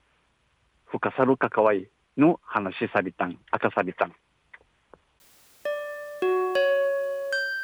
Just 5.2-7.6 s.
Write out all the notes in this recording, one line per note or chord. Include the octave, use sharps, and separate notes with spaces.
D5
F#4
C#5
G6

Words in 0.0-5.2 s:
深さる関わりの話さびたん、明かさびたん。